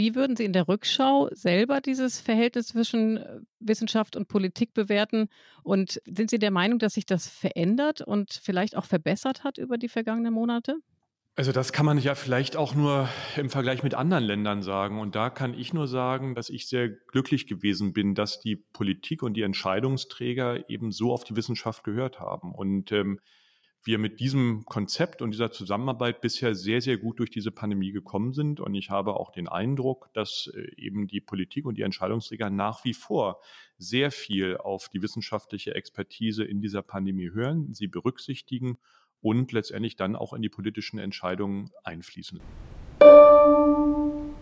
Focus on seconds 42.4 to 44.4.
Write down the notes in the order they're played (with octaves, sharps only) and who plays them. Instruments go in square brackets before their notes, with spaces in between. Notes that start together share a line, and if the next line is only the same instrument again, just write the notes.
[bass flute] D4 [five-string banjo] D5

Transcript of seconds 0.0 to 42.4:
wie würden Sie in der Rückschau selber dieses Verhältnis zwischen äh, Wissenschaft und Politik bewerten? Und sind Sie der Meinung, dass sich das verändert und vielleicht auch verbessert hat über die vergangenen Monate? Also das kann man ja vielleicht auch nur im Vergleich mit anderen Ländern sagen. Und da kann ich nur sagen, dass ich sehr glücklich gewesen bin, dass die Politik und die Entscheidungsträger eben so auf die Wissenschaft gehört haben. Und ähm, wir mit diesem Konzept und dieser Zusammenarbeit bisher sehr, sehr gut durch diese Pandemie gekommen sind. Und ich habe auch den Eindruck, dass äh, eben die Politik und die Entscheidungsträger nach wie vor sehr viel auf die wissenschaftliche Expertise in dieser Pandemie hören, sie berücksichtigen und letztendlich dann auch in die politischen Entscheidungen einfließen